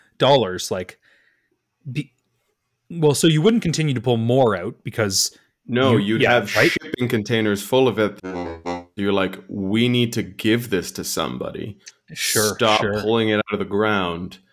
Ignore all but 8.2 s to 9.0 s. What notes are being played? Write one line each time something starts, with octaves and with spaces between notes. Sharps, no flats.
F#2
F2
E2
F2